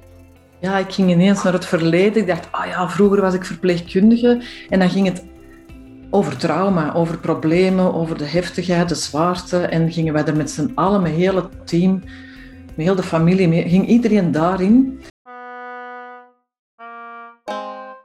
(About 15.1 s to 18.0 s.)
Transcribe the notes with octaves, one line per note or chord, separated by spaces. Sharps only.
B3
A#3
G#3 C4 C5